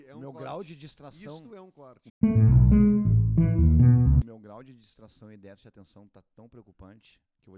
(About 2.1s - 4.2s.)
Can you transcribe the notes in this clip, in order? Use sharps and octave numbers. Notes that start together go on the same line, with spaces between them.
A3
A2
B1
G#3
A1
E3
D#2
B2
C#2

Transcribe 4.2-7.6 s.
O meu grau de distração e déficit de atenção tá tão preocupante que eu vou